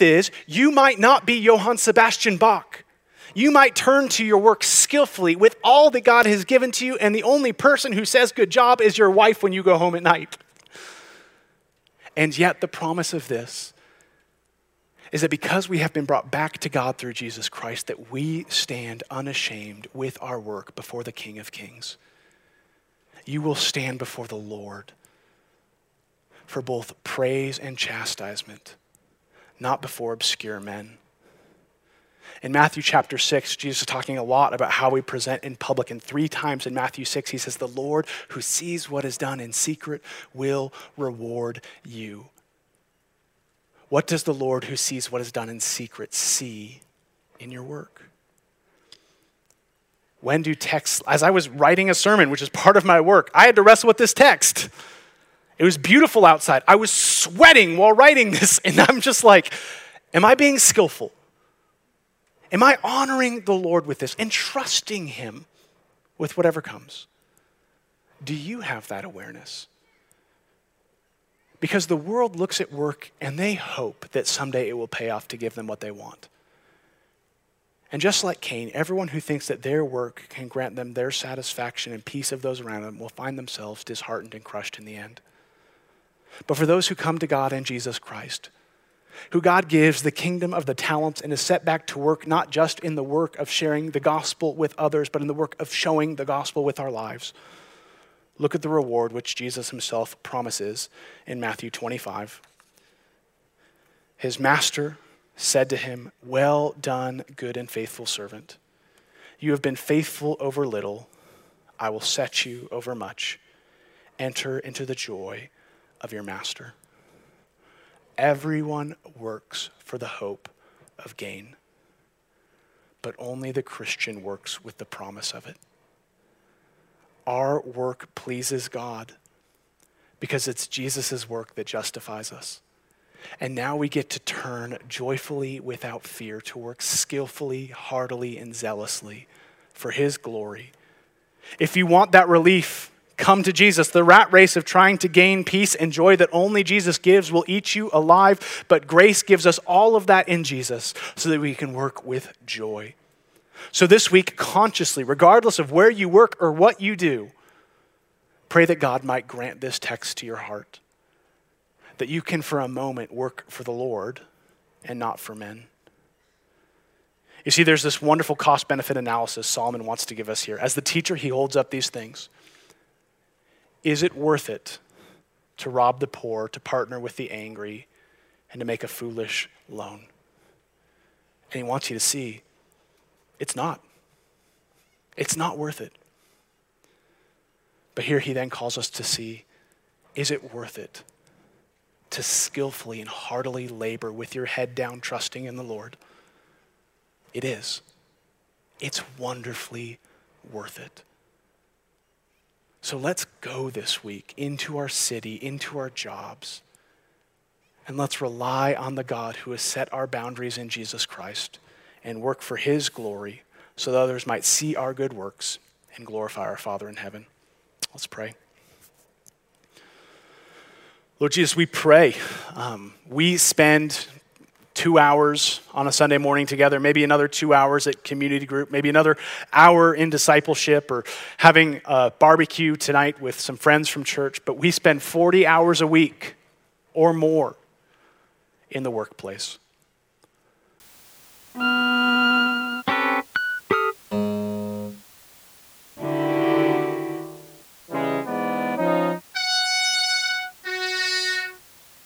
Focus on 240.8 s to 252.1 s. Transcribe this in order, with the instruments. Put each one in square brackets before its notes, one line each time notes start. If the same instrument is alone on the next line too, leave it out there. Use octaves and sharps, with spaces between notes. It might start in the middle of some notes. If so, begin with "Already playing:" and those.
[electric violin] B3 F6
[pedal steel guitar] C4 C#4 G4 A4 B4
F#6
G4 A4 D#6 F6
[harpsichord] G#2
[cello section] D3 D#3 E4 F#4 G4
[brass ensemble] C#3 E3 G3 G#3
E2 G#2 B3 D5
F3 C#4 D#4
[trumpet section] F#5
F#4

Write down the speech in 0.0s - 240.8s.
is, you might not be Johann Sebastian Bach. You might turn to your work skillfully with all that God has given to you, and the only person who says good job is your wife when you go home at night. And yet, the promise of this is that because we have been brought back to God through Jesus Christ, that we stand unashamed with our work before the King of Kings. You will stand before the Lord for both praise and chastisement, not before obscure men. In Matthew chapter 6, Jesus is talking a lot about how we present in public. And three times in Matthew 6, he says, The Lord who sees what is done in secret will reward you. What does the Lord who sees what is done in secret see in your work? When do texts, as I was writing a sermon, which is part of my work, I had to wrestle with this text. It was beautiful outside. I was sweating while writing this, and I'm just like, am I being skillful? Am I honoring the Lord with this and trusting Him with whatever comes? Do you have that awareness? Because the world looks at work and they hope that someday it will pay off to give them what they want. And just like Cain, everyone who thinks that their work can grant them their satisfaction and peace of those around them will find themselves disheartened and crushed in the end but for those who come to God in Jesus Christ, who God gives the kingdom of the talents and is set back to work not just in the work of sharing the gospel with others, but in the work of showing the gospel with our lives. Look at the reward which Jesus himself promises in Matthew 25. His master said to him, Well done, good and faithful servant. You have been faithful over little, I will set you over much. Enter into the joy of your master. Everyone works for the hope of gain, but only the Christian works with the promise of it. Our work pleases God because it's Jesus' work that justifies us. And now we get to turn joyfully without fear to work skillfully, heartily, and zealously for His glory. If you want that relief, come to Jesus. The rat race of trying to gain peace and joy that only Jesus gives will eat you alive, but grace gives us all of that in Jesus so that we can work with joy. So this week, consciously, regardless of where you work or what you do, pray that God might grant this text to your heart, that you can for a moment work for the Lord and not for men. You see, there's this wonderful cost benefit analysis Solomon wants to give us here. As the teacher, he holds up these things. Is it worth it to rob the poor, to partner with the angry, and to make a foolish loan? And he wants you to see it's not. It's not worth it. But here he then calls us to see is it worth it to skillfully and heartily labor with your head down, trusting in the Lord? It is. It's wonderfully worth it. So let's go this week into our city, into our jobs, and let's rely on the God who has set our boundaries in Jesus Christ and work for his glory so that others might see our good works and glorify our Father in heaven. Let's pray. Lord Jesus, we pray. Um, we spend two hours on a Sunday morning together, maybe another two hours at community group, maybe another hour in discipleship, or having a barbecue tonight with some friends from church. But we spend 40 hours a week or more in the workplace.